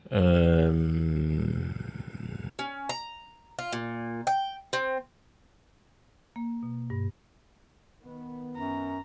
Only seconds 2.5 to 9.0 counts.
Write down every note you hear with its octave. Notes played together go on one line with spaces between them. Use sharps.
C#4
A#5
F4
A#2
G5
C4
A#3
B2
G2
D#3 B3
F#2 A#5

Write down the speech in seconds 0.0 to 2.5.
ehm,